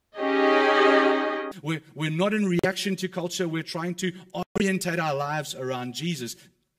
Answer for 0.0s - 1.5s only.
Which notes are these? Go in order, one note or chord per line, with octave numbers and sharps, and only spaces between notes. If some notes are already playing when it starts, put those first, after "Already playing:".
C#4 D#4 G4 G#4 D#5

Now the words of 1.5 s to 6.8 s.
We're, we're not in reaction to culture, we're trying to orientate our lives around Jesus.